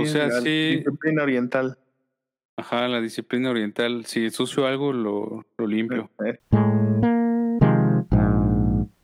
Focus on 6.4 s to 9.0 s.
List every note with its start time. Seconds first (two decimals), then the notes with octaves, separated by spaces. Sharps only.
6.52 A2 G#3
7.03 A#3
7.61 C3 D#3 F3 G#3
8.12 A#1 G#2